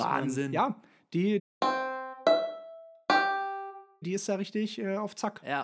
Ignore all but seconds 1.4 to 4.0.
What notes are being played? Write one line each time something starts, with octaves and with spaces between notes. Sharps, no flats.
C4
E5
G4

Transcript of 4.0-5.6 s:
die ist da richtig äh, auf Zack. Ja,